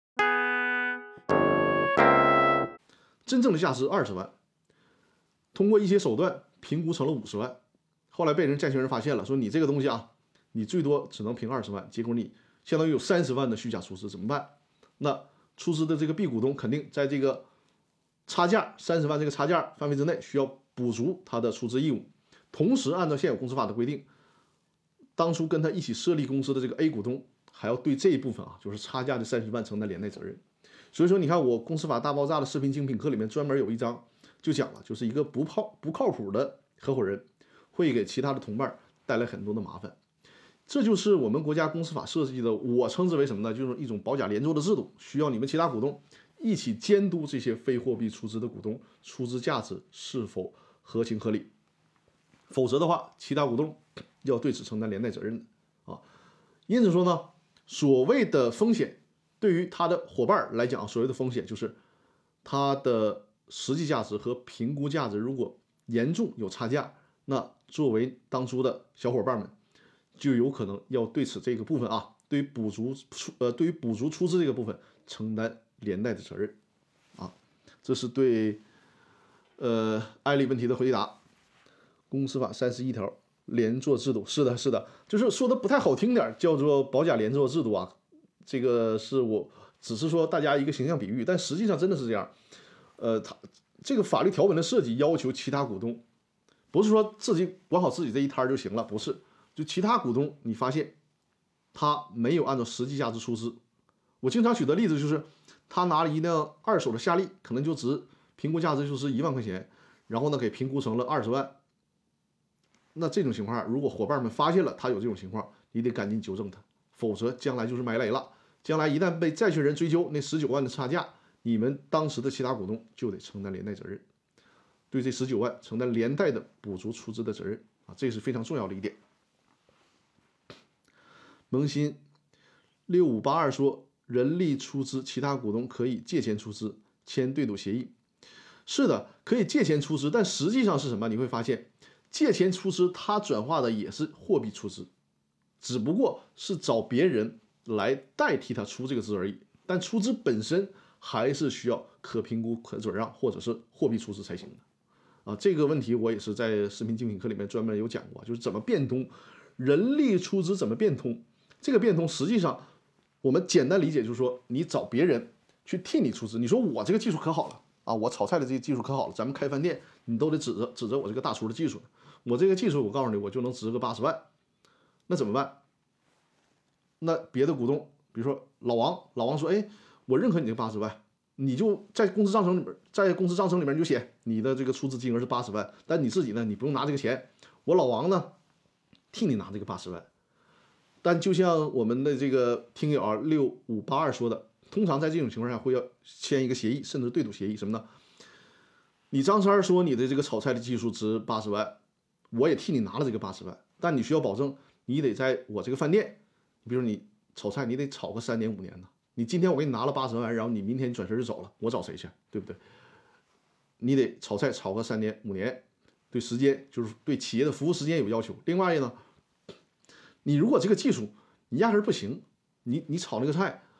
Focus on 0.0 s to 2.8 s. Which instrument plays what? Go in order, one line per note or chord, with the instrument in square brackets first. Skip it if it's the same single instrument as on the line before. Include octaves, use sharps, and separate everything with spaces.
[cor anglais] B3 [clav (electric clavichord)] G#4
[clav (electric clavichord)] G1 F2 [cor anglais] C#5
[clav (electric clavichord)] C#2 A#3 C4 [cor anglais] E5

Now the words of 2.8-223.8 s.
真正的价值二十万，通过一些手段评估成了五十万，后来被人债权人发现了，说你这个东西啊，你最多只能评二十万，结果你相当于有三十万的虚假出资，怎么办？那 出资的这个 B 股东肯定在这个 差价三十万这个差价范围之内，需要补足他的出资义务，同时按照现有公司法的规定，当初跟他一起设立公司的这个 A 股东。还要对这一部分啊，就是差价的三十万承担连带责任。所以说，你看我公司法大爆炸的视频精品课里面专门有一章就讲了，就是一个不靠不靠谱的合伙人会给其他的同伴带来很多的麻烦。这就是我们国家公司法设计的，我称之为什么呢？就是一种保甲连坐的制度，需要你们其他股东一起监督这些非货币出资的股东出资价值是否合情合理，否则的话，其他股东要对此承担连带责任的啊。因此说呢。所谓的风险，对于他的伙伴来讲，所谓的风险就是它的实际价值和评估价值如果严重有差价，那作为当初的小伙伴们，就有可能要对此这个部分啊，对于补足出呃，对于补足出资这个部分承担连带的责任啊。这是对呃案例问题的回答。公司法三十一条。连坐制度是的，是的，就是说的不太好听点，叫做保甲连坐制度啊。这个是我只是说大家一个形象比喻，但实际上真的是这样。呃，他这个法律条文的设计要求其他股东，不是说自己管好自己这一摊就行了，不是。就其他股东，你发现他没有按照实际价值出资。我经常举的例子就是，他拿了一辆二手的夏利，可能就值评估价值就是一万块钱，然后呢给评估成了二十万。那这种情况，如果伙伴们发现了他有这种情况，你得赶紧纠正他，否则将来就是埋雷了。将来一旦被债权人追究那十九万的差价，你们当时的其他股东就得承担连带责任，对这十九万承担连带的补足出资的责任啊，这是非常重要的一点。萌新六五八二说，人力出资，其他股东可以借钱出资，签对赌协议。是的，可以借钱出资，但实际上是什么？你会发现。借钱出资，它转化的也是货币出资，只不过是找别人来代替他出这个资而已。但出资本身还是需要可评估、可转让或者是货币出资才行的。啊，这个问题我也是在视频精品课里面专门有讲过，就是怎么变通，人力出资怎么变通。这个变通实际上我们简单理解就是说，你找别人去替你出资。你说我这个技术可好了啊，我炒菜的这个技术可好了，咱们开饭店你都得指着指着我这个大厨的技术。我这个技术，我告诉你，我就能值个八十万，那怎么办？那别的股东，比如说老王，老王说：“哎，我认可你这八十万，你就在公司章程里边，在公司章程里面就写你的这个出资金额是八十万，但你自己呢，你不用拿这个钱，我老王呢，替你拿这个八十万。但就像我们的这个听友啊六五八二说的，通常在这种情况下会要签一个协议，甚至对赌协议什么呢？你张三说你的这个炒菜的技术值八十万。”我也替你拿了这个八十万，但你需要保证，你得在我这个饭店，比如你炒菜，你得炒个三年五年呢。你今天我给你拿了八十万，然后你明天转身就走了，我找谁去？对不对？你得炒菜炒个三年五年，对时间就是对企业的服务时间有要求。另外呢，你如果这个技术你压根不行，你你炒那个菜